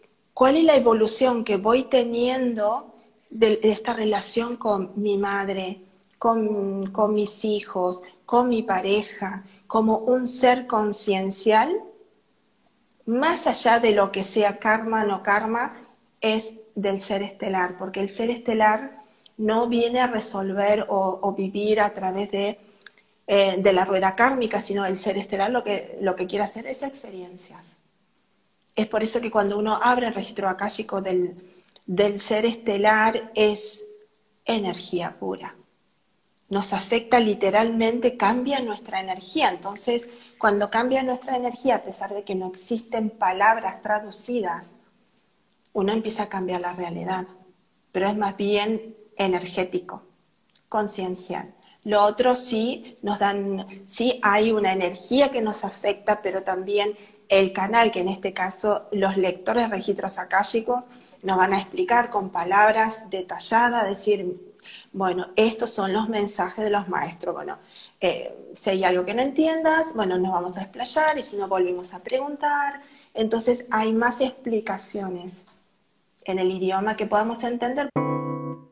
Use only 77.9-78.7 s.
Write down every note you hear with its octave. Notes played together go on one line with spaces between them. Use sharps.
D3 C4 E4 B4 B5 C#6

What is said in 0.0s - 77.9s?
¿Cuál es la evolución que voy teniendo de, esta relación con mi madre, con, con mis hijos, con mi pareja, como un ser conciencial? Más allá de lo que sea karma o no karma, es del ser estelar, porque el ser estelar no viene a resolver o, vivir a través de, eh, de, la rueda kármica, sino el ser estelar lo que, lo que quiere hacer es experiencias. Es por eso que cuando uno abre el registro akáshico del, del ser estelar es energía pura. Nos afecta literalmente, cambia nuestra energía. Entonces, cuando cambia nuestra energía, a pesar de que no existen palabras traducidas, uno empieza a cambiar la realidad. Pero es más bien energético, conciencial. Lo otro sí nos dan, sí hay una energía que nos afecta, pero también el canal, que en este caso los lectores registros akáshicos nos van a explicar con palabras detalladas, decir, bueno, estos son los mensajes de los maestros. Bueno, eh, si hay algo que no entiendas, bueno, nos vamos a explayar y si no volvemos a preguntar. Entonces hay más explicaciones en el idioma que podamos entender